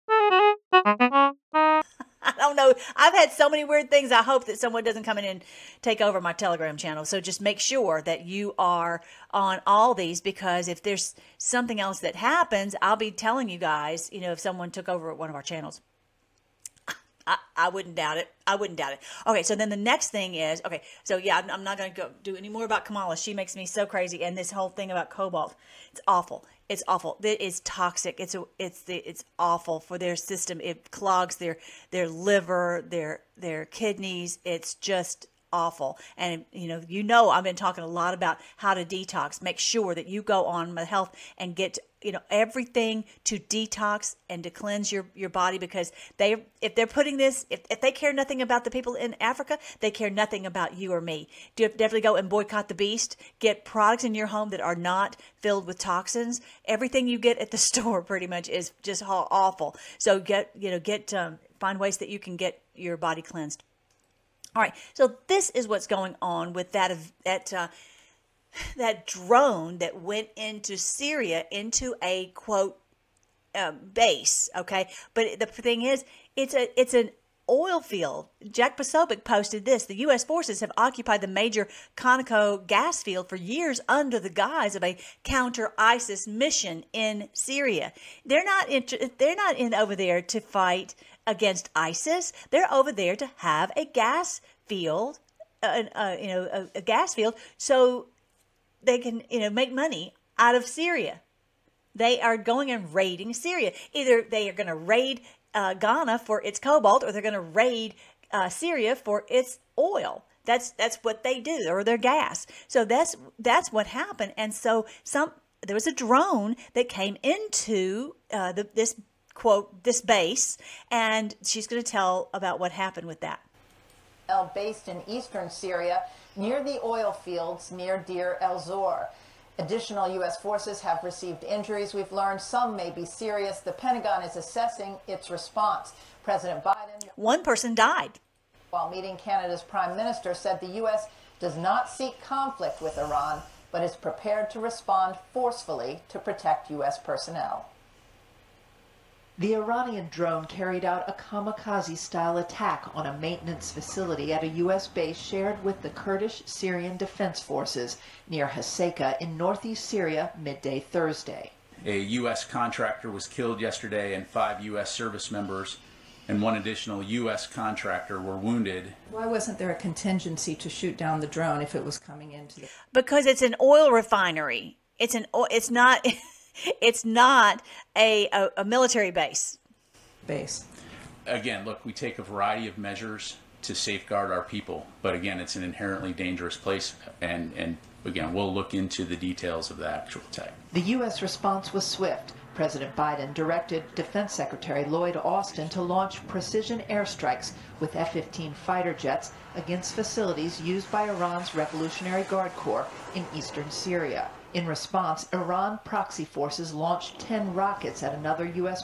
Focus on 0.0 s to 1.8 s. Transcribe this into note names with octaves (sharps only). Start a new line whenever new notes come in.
A4
G#4
F#4
G#4
F#4
G#3
B3
C#4
D#4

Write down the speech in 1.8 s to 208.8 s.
I don't know. I've had so many weird things. I hope that someone doesn't come in and take over my Telegram channel. So just make sure that you are on all these because if there's something else that happens, I'll be telling you guys, you know, if someone took over one of our channels. I, I wouldn't doubt it. I wouldn't doubt it. Okay, so then the next thing is okay. So yeah, I'm, I'm not going to go do any more about Kamala. She makes me so crazy, and this whole thing about cobalt, it's awful. It's awful. It is toxic. It's a, it's the it's awful for their system. It clogs their their liver, their their kidneys. It's just awful. And you know, you know, I've been talking a lot about how to detox. Make sure that you go on my health and get you know everything to detox and to cleanse your your body because they if they're putting this if, if they care nothing about the people in africa they care nothing about you or me. Definitely go and boycott the beast? Get products in your home that are not filled with toxins? Everything you get at the store pretty much is just awful. So get you know get um, find ways that you can get your body cleansed all right, so this is what's going on with that that uh, that drone that went into Syria into a quote uh, base. Okay, but the thing is, it's a it's an oil field. Jack Posobiec posted this. The U.S. forces have occupied the major Conoco gas field for years under the guise of a counter ISIS mission in Syria. They're not in, they're not in over there to fight against ISIS. They're over there to have a gas field, uh, uh, you know, a, a gas field, so they can, you know, make money out of Syria. They are going and raiding Syria. Either they are going to raid uh, Ghana for its cobalt, or they're going to raid uh, Syria for its oil. That's that's what they do, or their gas. So that's that's what happened. And so some there was a drone that came into uh, the, this quote this base, and she's going to tell about what happened with that. Based in eastern Syria, near the oil fields near Deir el-Zor. Additional U.S. forces have received injuries. We've learned some may be serious. The Pentagon is assessing its response. President Biden. One person died. While meeting Canada's Prime Minister, said the U.S. does not seek conflict with Iran, but is prepared to respond forcefully to protect U.S. personnel. The Iranian drone carried out a kamikaze style attack on a maintenance facility at a U.S. base shared with the Kurdish Syrian Defense Forces near Hasaka in northeast Syria midday Thursday. A U.S. contractor was killed yesterday, and five U.S. service members and one additional U.S. contractor were wounded. Why wasn't there a contingency to shoot down the drone if it was coming into the because it's an oil refinery. It's an o- it's not it's not a, a, a military base. base? Again, look, we take a variety of measures to safeguard our people, but again, it's an inherently dangerous place, and, and again, we'll look into the details of the actual attack. The U.S. response was swift. President Biden directed Defense Secretary Lloyd Austin to launch precision airstrikes with F 15 fighter jets against facilities used by Iran's Revolutionary Guard Corps in eastern Syria. In response, Iran proxy forces launched 10 rockets at another U.S.